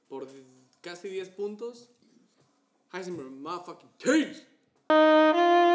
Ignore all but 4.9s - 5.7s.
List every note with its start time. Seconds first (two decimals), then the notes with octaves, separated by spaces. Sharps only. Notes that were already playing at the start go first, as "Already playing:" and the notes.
Already playing: D#4
5.35 F4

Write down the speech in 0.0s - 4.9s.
Por casi 10 puntos. Heisenberg, motherfucking Tates.